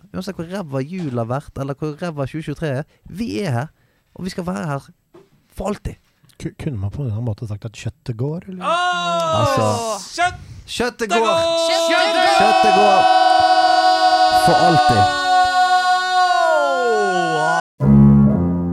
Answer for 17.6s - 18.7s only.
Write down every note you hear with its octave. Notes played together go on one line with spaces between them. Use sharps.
C#2
F2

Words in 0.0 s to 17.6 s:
Uansett hvor ræva jul har vært, eller hvor ræva 2023 er. Vi er her. Og vi skal være her for alltid. K Kunne man på en måte sagt at kjøttet går, eller? Altså Kjøtt! Kjøttet går! går! går! Kjøttet går! For alltid.